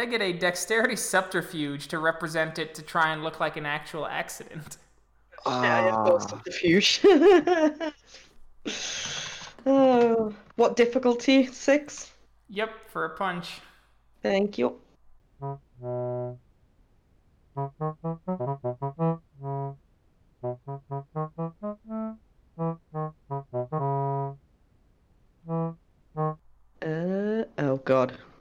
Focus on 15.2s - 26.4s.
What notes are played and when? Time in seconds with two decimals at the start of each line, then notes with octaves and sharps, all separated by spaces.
15.41 C#3
15.76 B2
17.57 C#3
17.81 D#3
18.04 E3
18.28 F#3
18.40 B2
18.46 C#3
18.64 B2
18.82 C#3
19.00 E3
19.36 C#3
20.44 B2
20.67 C#3
20.91 C#3
21.16 D#3
21.38 E3
21.63 G#3
21.87 A3
22.59 E3
22.95 D#3
23.30 C#3
23.54 B2
23.72 D#3
23.79 C#3
25.45 E3
26.17 D#3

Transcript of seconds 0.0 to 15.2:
I get a dexterity subterfuge to represent it to try and look like an actual accident? Yeah, Ah. of course, subterfuge. Oh, what difficulty? Six. Yep, for a punch. Thank you.